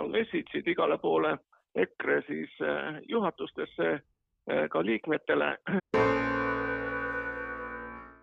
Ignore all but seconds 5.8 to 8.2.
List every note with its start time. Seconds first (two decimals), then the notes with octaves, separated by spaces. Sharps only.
5.94 A#1 A#3 C#4 A4 B4 C5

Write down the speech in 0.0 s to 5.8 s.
message'id igale poole EKRE siis eh, juhatustesse eh, ka liikmetele,